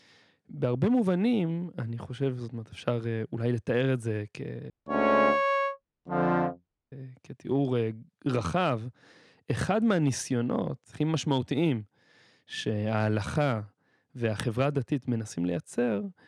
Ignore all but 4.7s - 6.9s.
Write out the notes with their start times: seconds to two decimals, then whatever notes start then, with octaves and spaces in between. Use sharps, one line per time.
4.89 D2 D3 G#3 C#4 C#5
6.07 F2 D3 F3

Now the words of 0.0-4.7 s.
בהרבה מובנים, אני חושב, זאת אומרת, אפשר אה, אולי לתאר את זה כ-